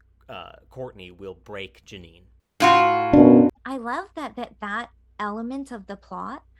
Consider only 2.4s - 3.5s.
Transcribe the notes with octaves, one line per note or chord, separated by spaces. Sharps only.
A2 F4 F#4
F#2 B2 D4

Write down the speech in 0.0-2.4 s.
uh, Courtney will break Janine.